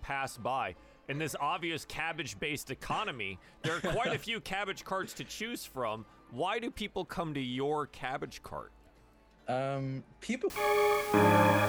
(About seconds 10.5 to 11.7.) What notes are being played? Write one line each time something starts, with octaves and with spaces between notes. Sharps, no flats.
G#4 D5 C#6
G#2 F3 D4 D5 G#5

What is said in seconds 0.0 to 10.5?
pass by? In this obvious cabbage-based economy, there are quite a few cabbage carts to choose from. Why do people come to your cabbage cart? Um, people